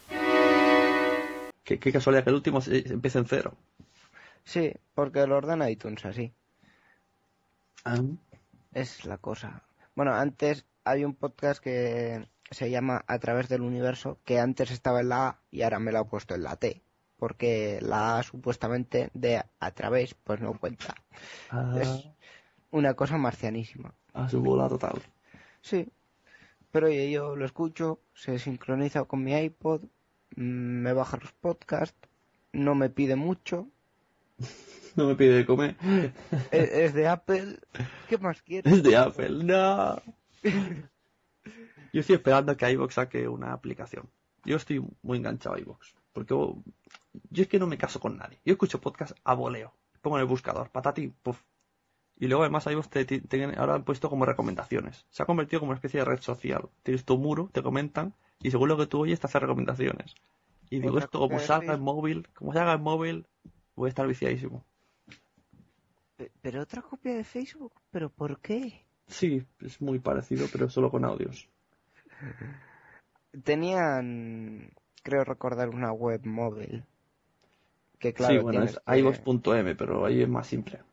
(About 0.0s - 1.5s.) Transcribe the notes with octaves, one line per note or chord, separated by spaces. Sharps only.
D4 D#4 F#4 B4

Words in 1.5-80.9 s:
Qué, qué casualidad que el último se, se empieza en cero. Sí, porque lo ordena iTunes así. Ah, Es la cosa. Bueno, antes hay un podcast que se llama A través del universo, que antes estaba en la A y ahora me lo ha puesto en la T. Porque la A supuestamente de a través, pues no cuenta. ah, Es una cosa marcianísima. a su bola total. Sí. Pero oye, yo lo escucho, se sincroniza con mi iPod, mm, me baja los podcasts, no me pide mucho, No me pide de comer. es, es de Apple, ¿qué más quieres? Es de Apple, no. Yo estoy esperando que iVoox saque una aplicación. Yo estoy muy enganchado a iVoox. Porque yo, es que no me caso con nadie. Yo escucho podcast a voleo. Pongo en el buscador, patati, puff. Y luego además iVoox te, te- te- ahora han puesto como recomendaciones. Se ha convertido como una especie de red social. Tienes tu muro, te comentan, y según lo que tú oyes te hace recomendaciones. Y digo, esto como de salga en Facebook. móvil, como salga en móvil, voy a estar viciadísimo. Pe- Pero otra copia de Facebook, ¿pero por qué? Sí, es muy parecido, pero solo con audios. Tenían, creo recordar, una web móvil. Que claro, sí, bueno, es que- iVoox.m, pero ahí es más simple.